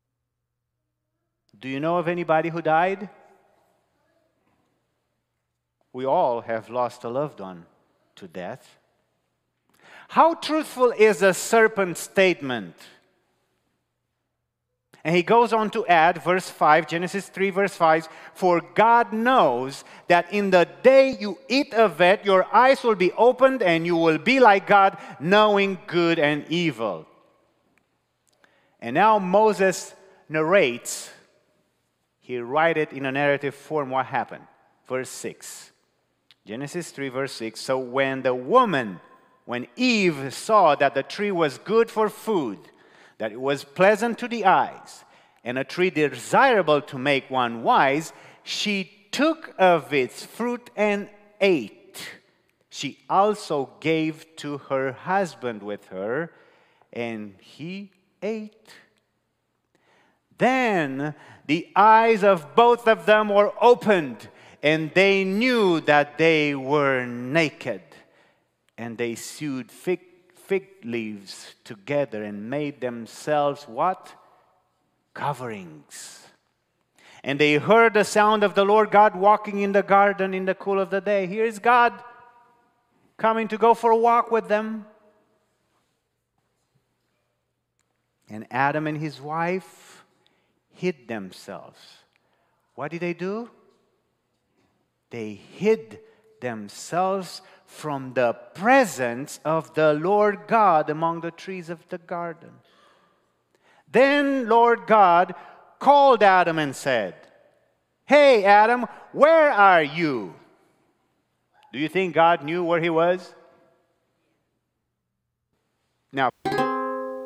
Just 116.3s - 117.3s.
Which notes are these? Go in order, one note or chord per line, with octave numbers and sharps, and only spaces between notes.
G4
G#4
C4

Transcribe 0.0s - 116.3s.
do you know of anybody who died? We all have lost a loved one to death. How truthful is the serpent's statement? And he goes on to add, verse 5, Genesis 3, verse 5 For God knows that in the day you eat of it, your eyes will be opened and you will be like God, knowing good and evil. And now Moses narrates, he writes it in a narrative form what happened. Verse 6. Genesis 3, verse 6. So when the woman, when Eve saw that the tree was good for food, that it was pleasant to the eyes, and a tree desirable to make one wise, she took of its fruit and ate. She also gave to her husband with her, and he ate. Then the eyes of both of them were opened, and they knew that they were naked, and they sewed fig fig leaves together and made themselves what? Coverings. And they heard the sound of the Lord God walking in the garden in the cool of the day. Here's God coming to go for a walk with them. And Adam and his wife hid themselves. What did they do? They hid themselves from the presence of the Lord God among the trees of the garden. Then Lord God called Adam and said, Hey, Adam, where are you? Do you think God knew where he was? Now,